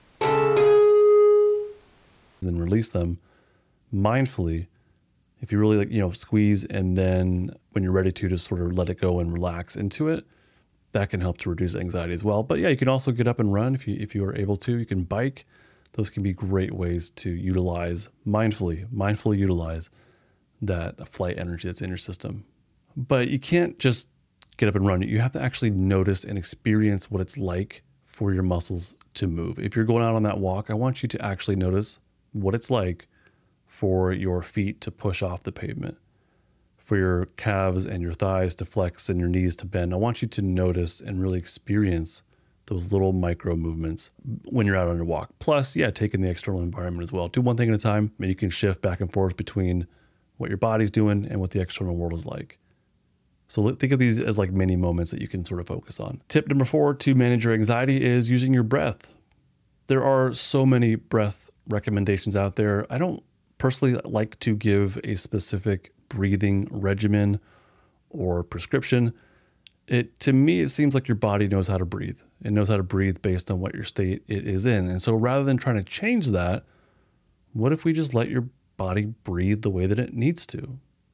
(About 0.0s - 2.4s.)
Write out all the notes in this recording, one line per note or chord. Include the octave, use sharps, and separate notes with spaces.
C#3 E3 G#3 A4
G#4